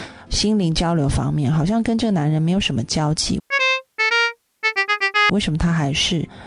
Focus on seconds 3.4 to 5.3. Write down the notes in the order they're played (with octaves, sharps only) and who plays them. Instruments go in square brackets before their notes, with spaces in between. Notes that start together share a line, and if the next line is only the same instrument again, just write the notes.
[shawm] C#5
C5
A4
A#4
A4
G4
G#4
G4
G#4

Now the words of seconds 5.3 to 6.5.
为什么她还是